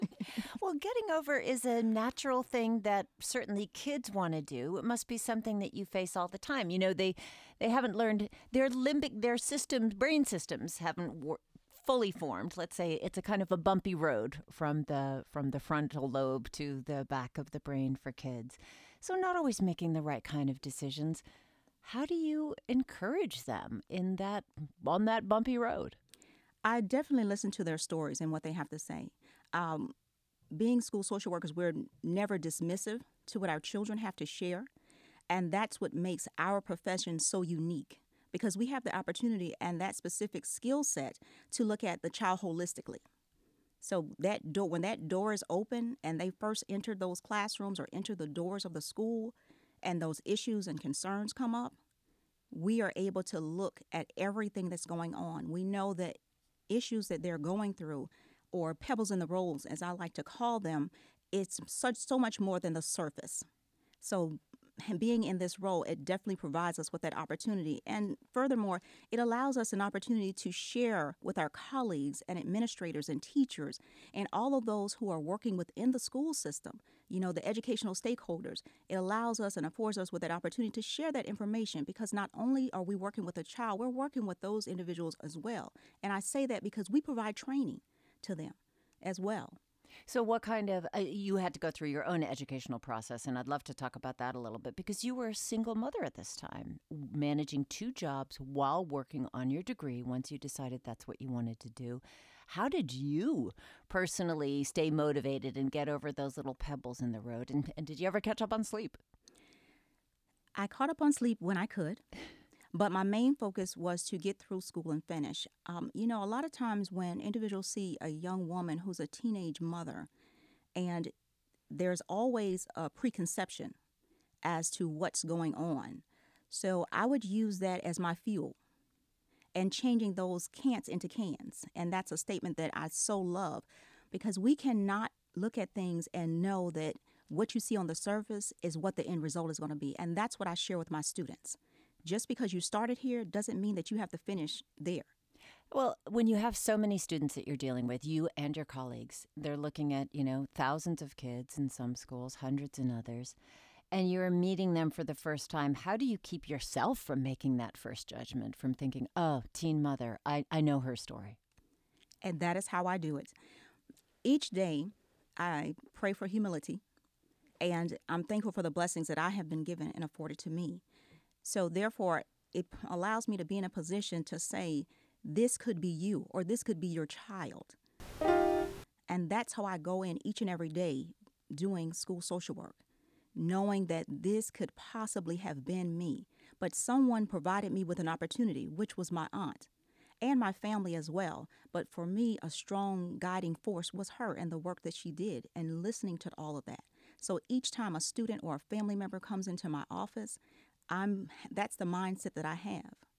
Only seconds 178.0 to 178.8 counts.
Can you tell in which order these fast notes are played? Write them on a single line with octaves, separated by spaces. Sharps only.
D#4 G4 F4